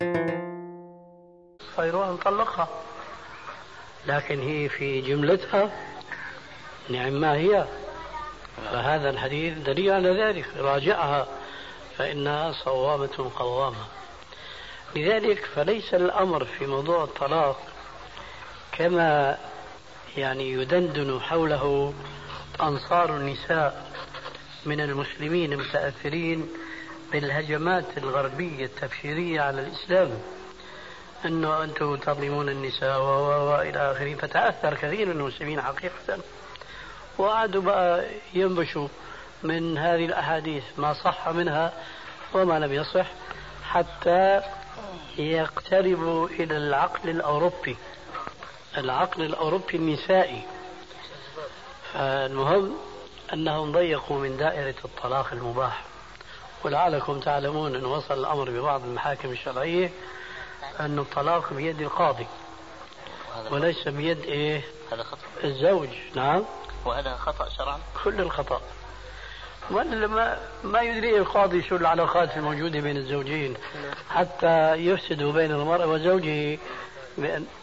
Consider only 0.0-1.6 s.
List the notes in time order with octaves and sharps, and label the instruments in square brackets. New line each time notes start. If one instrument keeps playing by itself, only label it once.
[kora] F3
E3
F3